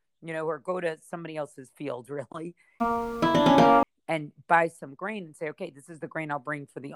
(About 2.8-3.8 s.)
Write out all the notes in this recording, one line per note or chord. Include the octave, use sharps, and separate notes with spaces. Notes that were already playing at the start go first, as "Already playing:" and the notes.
Already playing: A#3
E4
D4
C#4
A#3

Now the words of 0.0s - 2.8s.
you know, or go to somebody else's field really